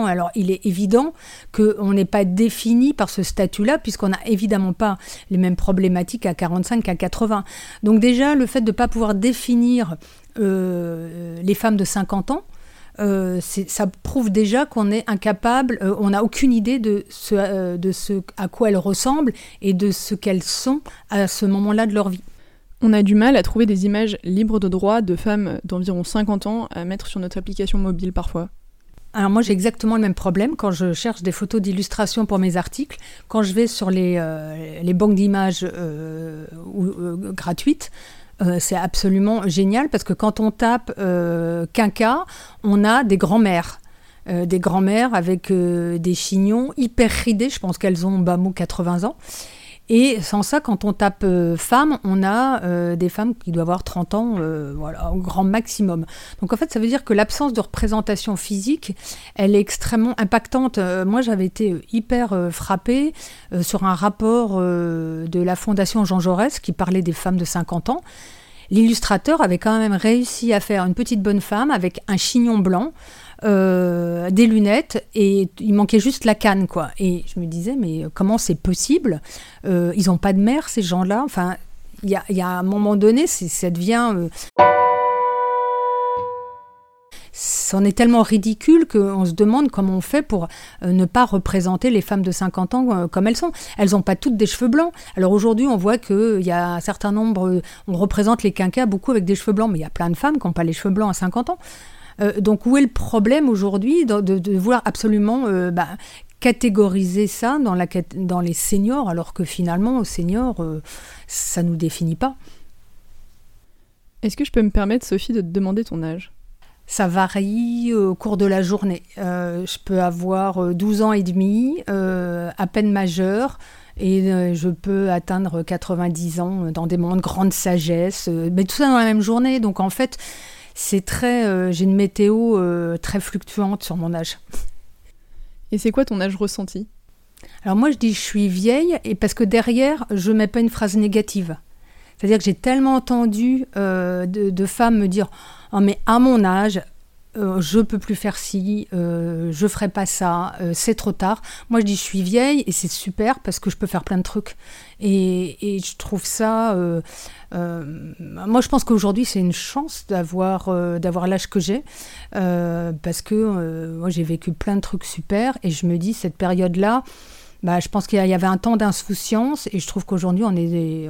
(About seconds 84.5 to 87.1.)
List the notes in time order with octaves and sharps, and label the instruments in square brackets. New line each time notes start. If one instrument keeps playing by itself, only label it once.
[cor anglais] B4 [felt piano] D5 F#5 B5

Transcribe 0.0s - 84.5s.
Alors il est évident qu'on n'est pas défini par ce statut-là puisqu'on n'a évidemment pas les mêmes problématiques à 45 qu'à 80. Donc déjà, le fait de ne pas pouvoir définir euh, les femmes de 50 ans, euh, ça prouve déjà qu'on est incapable, euh, on n'a aucune idée de ce, de ce à quoi elles ressemblent et de ce qu'elles sont à ce moment-là de leur vie. On a du mal à trouver des images libres de droit de femmes d'environ 50 ans à mettre sur notre application mobile parfois. Alors moi j'ai exactement le même problème quand je cherche des photos d'illustration pour mes articles. Quand je vais sur les, les banques d'images gratuites, euh, c'est absolument génial parce que quand on tape euh, quinca, on a des grands-mères. Euh, des grands-mères avec des chignons hyper ridés, je pense qu'elles ont bas mot 80 ans. Et sans ça, quand on tape femme, on a des femmes qui doivent avoir 30 ans, voilà, au grand maximum. Donc en fait, ça veut dire que l'absence de représentation physique, elle est extrêmement impactante. moi, j'avais été hyper frappée sur un rapport de la Fondation Jean Jaurès qui parlait des femmes de 50 ans l'illustrateur avait quand même réussi à faire une petite bonne femme avec un chignon blanc, euh, des lunettes et il manquait juste la canne quoi. Et je me disais mais comment c'est possible euh, Ils n'ont pas de mère ces gens-là? Enfin, il y, a, un moment donné, ça devient, euh,